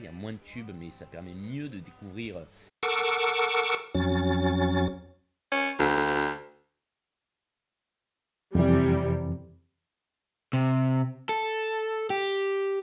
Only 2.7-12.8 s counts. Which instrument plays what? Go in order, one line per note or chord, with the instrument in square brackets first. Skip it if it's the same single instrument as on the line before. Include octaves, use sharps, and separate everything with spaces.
[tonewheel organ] A4 A#4 F#5 C#6 D6 E6
F2 F#3 C#4 A6
[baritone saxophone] C#4
D2
[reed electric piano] F2 E3 [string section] C3 G3
[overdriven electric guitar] C3
A4
G4